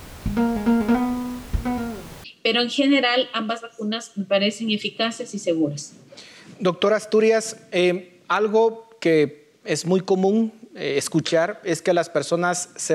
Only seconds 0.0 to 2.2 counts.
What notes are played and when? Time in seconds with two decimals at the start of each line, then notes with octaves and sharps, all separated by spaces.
0.26 G#3
0.37 A#3
0.56 G#3
0.66 A#3
0.80 G#3
0.88 A#3
0.94 B3
1.53 A#3
1.65 B3
1.77 A#3
2.00 E3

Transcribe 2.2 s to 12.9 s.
pero en general ambas vacunas me parecen eficaces y seguras. Doctor Asturias, eh, algo que es muy común eh, escuchar es que las personas se